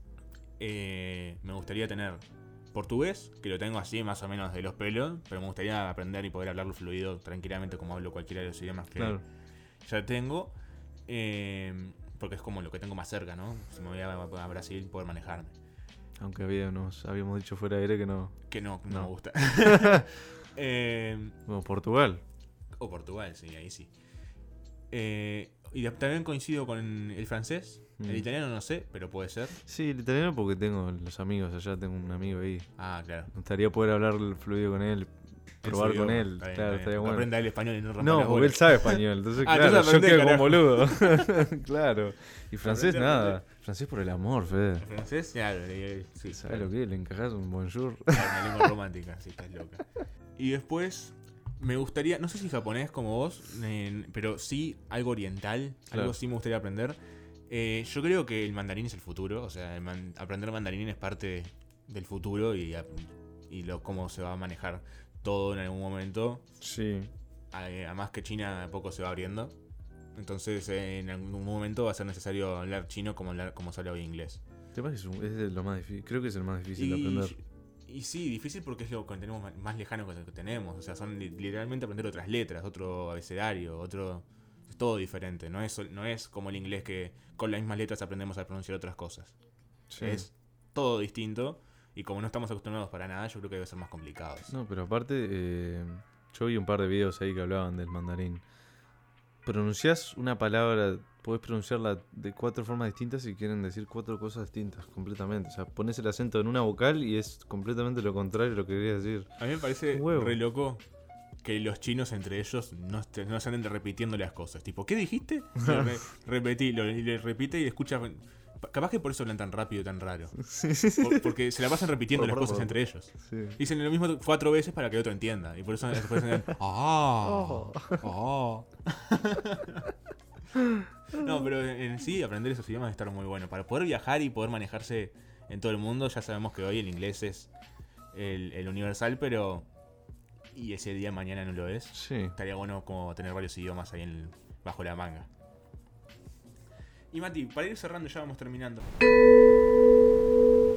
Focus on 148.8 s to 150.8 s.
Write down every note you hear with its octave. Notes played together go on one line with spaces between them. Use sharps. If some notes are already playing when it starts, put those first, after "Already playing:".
B3 A4 B4